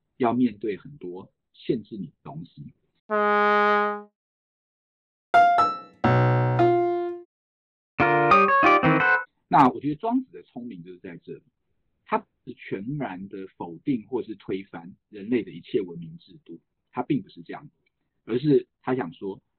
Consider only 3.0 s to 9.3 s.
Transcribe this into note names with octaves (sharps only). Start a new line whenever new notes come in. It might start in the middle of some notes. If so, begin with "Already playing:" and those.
G#3
F5
E6
B1
F4
D3 F4 A#4
G3 G4 C#5 D#6
C#5
D#4 F4 G4 D5
D#3 E3 C4
A4 B4 C5 F#5